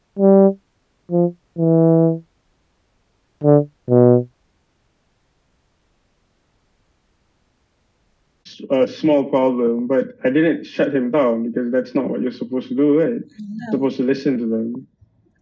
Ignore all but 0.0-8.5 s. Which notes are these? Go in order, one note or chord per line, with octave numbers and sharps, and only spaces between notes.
G3
F3
E3
D3
B2